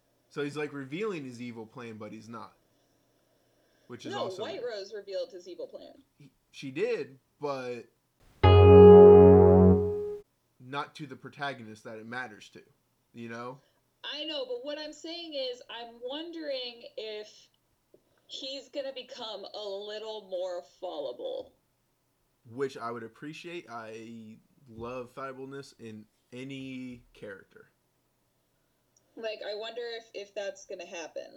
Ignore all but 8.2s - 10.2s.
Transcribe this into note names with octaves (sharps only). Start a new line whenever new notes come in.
F#2 G#4